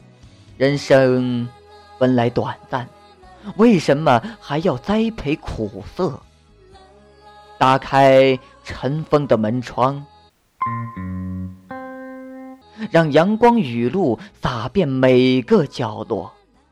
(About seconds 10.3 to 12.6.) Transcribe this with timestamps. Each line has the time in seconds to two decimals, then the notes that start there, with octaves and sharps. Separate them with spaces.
10.62 A#2 C6
10.97 F#2
11.71 C4